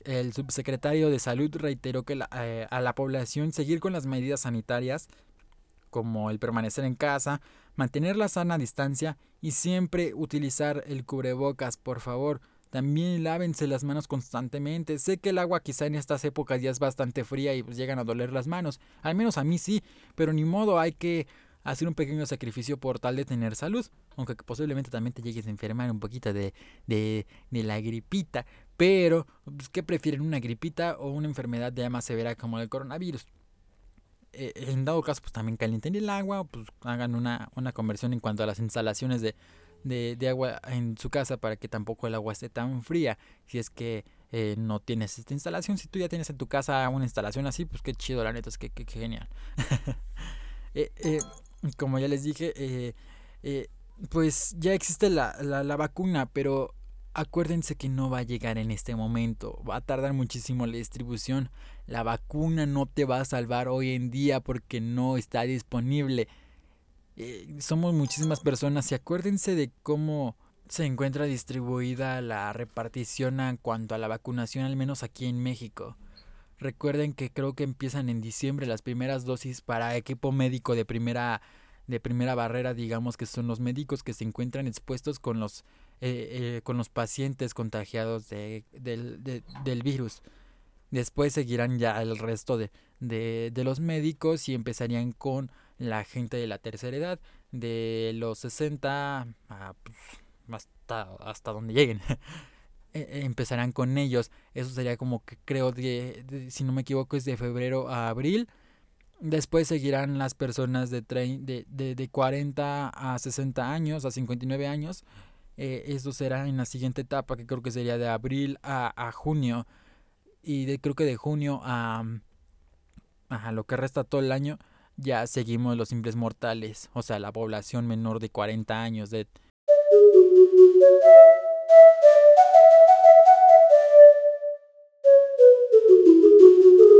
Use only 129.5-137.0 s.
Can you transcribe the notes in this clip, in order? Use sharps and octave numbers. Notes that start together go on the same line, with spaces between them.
D5
G#4
F#4
F#4
F#4
C#5
E5
E5
D5
F#5
E5
E5
F#5
E5
F#5
E5
D5
C#5
B4
A4
F#4
E4
G#4
F#4
F#4
A4
G#4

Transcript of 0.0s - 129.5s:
subsecretario de Salud reiteró que eh, a la población seguir con las medidas sanitarias como el permanecer en casa, mantener la sana distancia y siempre utilizar el cubrebocas, por favor. También lávense las manos constantemente. Sé que el agua quizá en estas épocas ya es bastante fría y pues llegan a doler las manos. Al menos a mí sí, pero ni modo hay que hacer un pequeño sacrificio por tal de tener salud. Aunque posiblemente también te llegues a enfermar un poquito de, de, de la gripita. Pero, pues, ¿qué prefieren? ¿Una gripita o una enfermedad ya más severa como el coronavirus? Eh, en dado caso, pues también calienten el agua, pues hagan una, una conversión en cuanto a las instalaciones de, de, agua en su casa para que tampoco el agua esté tan fría. Si es que eh, no tienes esta instalación, si tú ya tienes en tu casa una instalación así, pues qué chido, la neta, es que, que, genial. Eh, como ya les dije, pues ya existe la, la, la vacuna, pero Acuérdense que no va a llegar en este momento, va a tardar muchísimo la distribución. La vacuna no te va a salvar hoy en día porque no está disponible. Eh, somos muchísimas personas y acuérdense de cómo se encuentra distribuida la repartición en cuanto a la vacunación, al menos aquí en México. Recuerden que creo que empiezan en diciembre las primeras dosis para equipo médico de primera de primera barrera, digamos que son los médicos que se encuentran expuestos con los con los pacientes contagiados de, del virus. Después seguirán ya el resto de, de, los médicos y empezarían con la gente de la tercera edad, de los 60 a, pues, hasta, hasta donde lleguen. E, e, empezarán con ellos. Eso sería como que creo que, si no me equivoco, es de febrero a abril. Después seguirán las personas de, de, de, de 40 a 60 años, a 59 años. Eh, eso será en la siguiente etapa, que creo que sería de abril a, junio y de, creo que de junio a, a lo que resta todo el año ya seguimos los simples mortales, o sea, la población menor de 40 años, de,